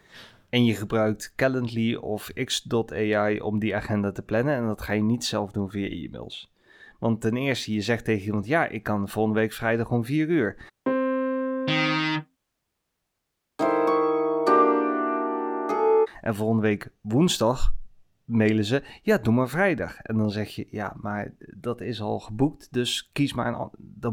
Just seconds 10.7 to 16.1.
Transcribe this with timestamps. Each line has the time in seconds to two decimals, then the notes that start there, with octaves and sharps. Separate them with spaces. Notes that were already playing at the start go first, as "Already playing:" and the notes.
10.86 C4
11.68 D#3
13.59 D#3 E4 C5
13.87 C#6
14.46 A#3 D4 F#4 G4
15.69 G#4 A4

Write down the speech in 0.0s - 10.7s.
En je gebruikt Calendly of X.ai om die agenda te plannen. En dat ga je niet zelf doen via e-mails. Want ten eerste, je zegt tegen iemand, ja, ik kan volgende week vrijdag om 4 uur.